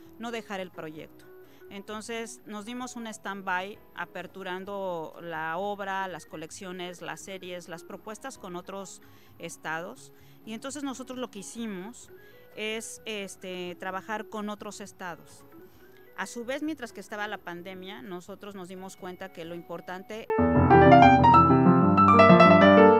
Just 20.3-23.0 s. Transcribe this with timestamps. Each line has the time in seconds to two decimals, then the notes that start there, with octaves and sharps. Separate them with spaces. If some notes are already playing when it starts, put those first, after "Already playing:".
Already playing: A4
20.38 E2
20.55 F1
20.70 E3 G4
20.81 C3 D5
20.92 F5
21.02 E2 G5
21.18 F1
21.24 A#5
21.34 E3 E6
21.50 C3
21.66 F3
21.82 G2
21.97 G2 E6
22.08 D6
22.13 A#3
22.19 E5
22.29 F3 E5
22.40 E5
22.45 G2
22.50 E5
22.61 G2 D5
22.77 A#3 A4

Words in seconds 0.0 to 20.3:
no dejar el proyecto. Entonces nos dimos un stand-by aperturando la obra, las colecciones, las series, las propuestas con otros estados. Y entonces nosotros lo que hicimos es este, trabajar con otros estados. A su vez, mientras que estaba la pandemia, nosotros nos dimos cuenta que lo importante